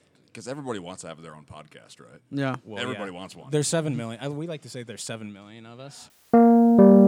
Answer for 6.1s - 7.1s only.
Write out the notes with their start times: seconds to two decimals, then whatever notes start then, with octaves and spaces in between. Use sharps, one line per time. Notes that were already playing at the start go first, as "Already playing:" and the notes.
6.34 A#3
6.79 G3